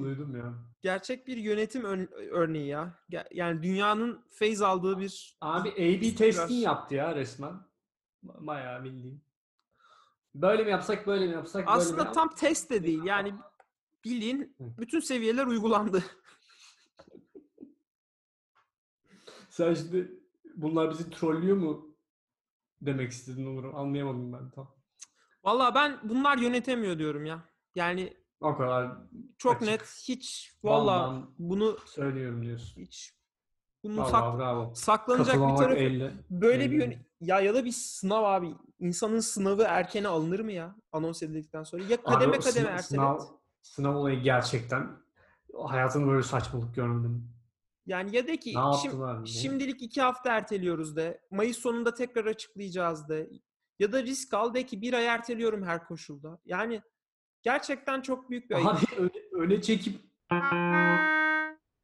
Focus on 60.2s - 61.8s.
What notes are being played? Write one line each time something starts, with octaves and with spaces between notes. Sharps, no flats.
F3
C#4
F3
D#4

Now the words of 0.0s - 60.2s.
duydum ya. Gerçek bir yönetim ön- örneği ya. Yani dünyanın feyz aldığı bir Abi A-B testing yaptı ya resmen. Ba- Bayağı bildiğin. Böyle mi yapsak, böyle mi yapsak, böyle mi aslında yap- tam test de değil. Yani bildiğin bütün seviyeler uygulandı. Sen şimdi bunlar bizi trollüyor mu demek istedin Onur? Anlayamadım ben tam. Valla ben bunlar yönetemiyor diyorum ya. Yani O kadar çok Açık. net hiç valla bunu söylüyorum diyorsun. hiç bunu Bravo, sak- bravo. saklanacak bir tarafı elle. böyle bir elle. yön- ya ya da bir sınav abi. İnsanın sınavı erkene alınır mı ya? Anons edildikten sonra. Ya Abi kademe o kademe sınav, ertelet. sınav, sınav olayı gerçekten hayatımda böyle saçmalık görmedim. Yani ya de ki Ne şim- şimdilik iki hafta erteliyoruz de. Mayıs sonunda tekrar açıklayacağız de. Ya da risk al de ki bir ay erteliyorum her koşulda. Yani gerçekten çok büyük bir ayıp. Abi öyle, öyle çekip